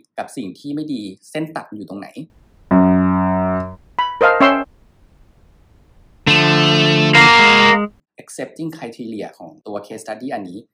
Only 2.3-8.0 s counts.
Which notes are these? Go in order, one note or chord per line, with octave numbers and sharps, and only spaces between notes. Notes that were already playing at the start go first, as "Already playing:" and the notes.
F#2
B5
A#4 C5 D#5 F5 A5
C#4 C#5 E5 G5 C6 E6
D3 F3 A3
A#3 F#4 A#4 F5
G#3